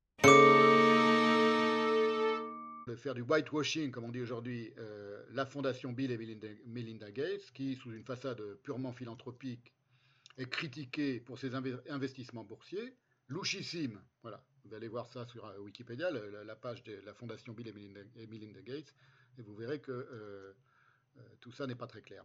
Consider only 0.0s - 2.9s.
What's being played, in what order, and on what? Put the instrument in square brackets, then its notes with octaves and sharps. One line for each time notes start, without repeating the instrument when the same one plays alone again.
[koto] C#3 C5 [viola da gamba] A#3 D#4 [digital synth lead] A4 [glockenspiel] D6 C#7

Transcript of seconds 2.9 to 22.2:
le faire du whitewashing, comme on dit aujourd'hui, euh, la fondation Bill et Melinda, Gates, qui, sous une façade purement philanthropique, est critiquée pour ses investissements boursiers. Louchissime. Voilà. Vous allez voir ça sur Wikipédia, la, page de la fondation Bill et Melinda, Gates, et vous verrez que. Euh, euh, tout ça n'est pas très clair.